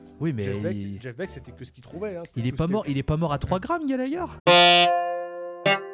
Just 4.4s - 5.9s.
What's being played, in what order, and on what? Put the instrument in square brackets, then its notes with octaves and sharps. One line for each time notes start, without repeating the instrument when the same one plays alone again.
[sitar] F3
G3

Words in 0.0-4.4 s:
Oui, mais Jeff Beck, il... Jeff Beck, c'était que ce qu'il trouvait. hein. Il est pas mort. Il est pas mort à 3 grammes, Gallagher?